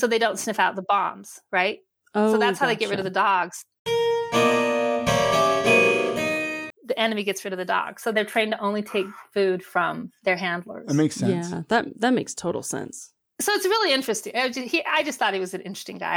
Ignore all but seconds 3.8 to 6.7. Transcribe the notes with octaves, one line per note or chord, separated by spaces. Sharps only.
A#4
A#3 B3 D4 F4 D#5
G3 A#3 C#4 G4 C5 E5
C#4 G4 E5
G#2 C3 F#3 A#3 B3 D#6
D#4 D#5